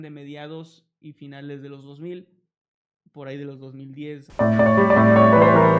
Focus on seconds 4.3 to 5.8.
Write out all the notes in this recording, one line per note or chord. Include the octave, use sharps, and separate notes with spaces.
A2 D5
A2 D5
C#5
G3
D5
A2
A2 C#5
E3 B4
C5
E3 A#4